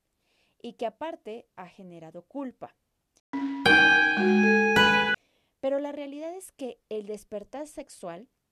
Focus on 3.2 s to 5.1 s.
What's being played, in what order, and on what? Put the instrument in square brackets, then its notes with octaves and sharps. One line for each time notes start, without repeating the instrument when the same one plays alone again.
[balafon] C#4
[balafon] D#4 A#4 [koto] G5 [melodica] G#5
[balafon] G#3 F#4
A4
[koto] B4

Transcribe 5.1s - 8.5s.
Pero la realidad es que el despertar sexual